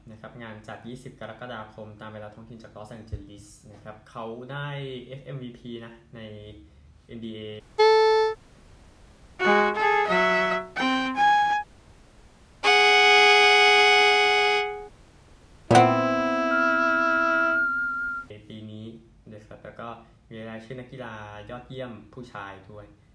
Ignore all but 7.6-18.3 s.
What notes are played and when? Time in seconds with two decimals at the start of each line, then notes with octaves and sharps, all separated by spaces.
7.79 A4
9.40 G#3 F#4
9.76 G#4 A4
10.07 F#3 E5
10.76 C4 G5
11.16 G#5
12.64 G#4 F#5
15.71 A#2 B3 C4 E4 F#5
16.50 F6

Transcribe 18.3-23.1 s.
ปีนี้นะครับแล้วก็มีรายชื่อนักกีฬายอดเยี่ยมผู้ชายด้วย